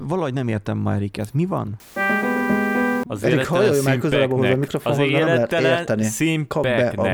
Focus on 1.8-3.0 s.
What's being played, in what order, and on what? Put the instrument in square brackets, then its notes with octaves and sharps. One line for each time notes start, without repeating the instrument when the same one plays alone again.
[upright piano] G3 [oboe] G4
[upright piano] G#3
[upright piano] B3 [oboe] G4
[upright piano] B3
G#3
B3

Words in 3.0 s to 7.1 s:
Az Erik, hajolj már közelebb hozzá a szimpeknek. mikrofonhoz, Az mert nem lehet életlen érteni. Kap be a szimpeknek.